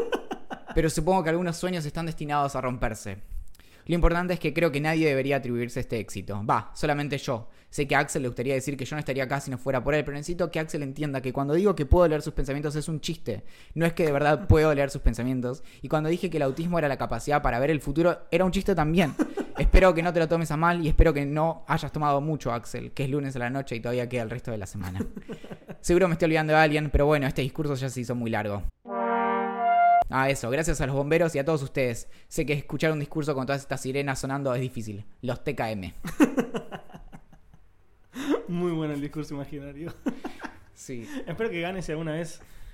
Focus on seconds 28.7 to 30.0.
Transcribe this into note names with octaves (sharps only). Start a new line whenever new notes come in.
G3 A#3
F5